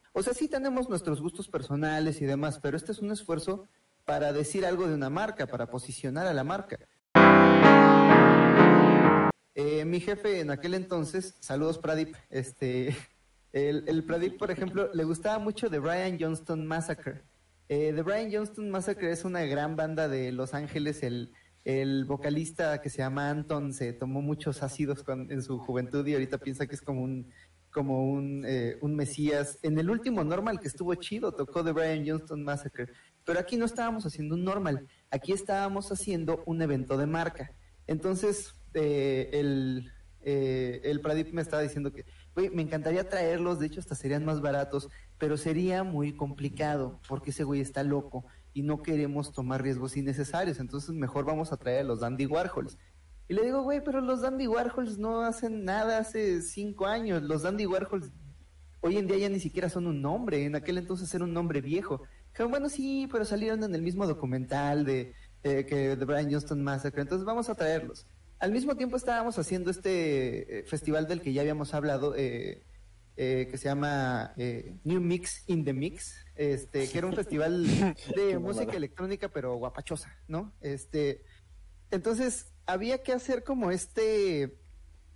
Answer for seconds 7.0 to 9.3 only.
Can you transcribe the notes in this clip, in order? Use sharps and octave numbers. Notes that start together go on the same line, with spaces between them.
G2 E3 G3 C4 E4
D#3 G#3 C#4
E2 C#3 F3 A#3 D#4
D3 F3 G#3 B3 D#4
F#2 D#3 G#3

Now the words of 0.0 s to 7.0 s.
O sea, sí tenemos nuestros gustos personales y demás, pero este es un esfuerzo para decir algo de una marca, para posicionar a la marca.